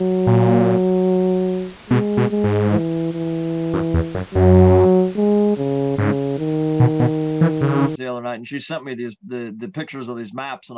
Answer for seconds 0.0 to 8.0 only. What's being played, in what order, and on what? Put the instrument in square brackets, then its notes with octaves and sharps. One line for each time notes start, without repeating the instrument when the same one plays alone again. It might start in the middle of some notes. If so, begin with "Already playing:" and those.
Already playing: [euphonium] F#3
[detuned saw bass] A#2
[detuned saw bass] B2 [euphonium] G#3
[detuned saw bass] B2
[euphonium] G#3
[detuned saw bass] G#2
[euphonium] E3
E3
[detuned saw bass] F#2
E2
F#2
[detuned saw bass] F#2 [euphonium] F#3
[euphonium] G#3
C#3
[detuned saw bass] G#2 [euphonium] C#3
[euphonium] D#3
[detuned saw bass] B2
B2
E3
C#3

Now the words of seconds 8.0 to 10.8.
the other night and she sent me these the the pictures of these maps and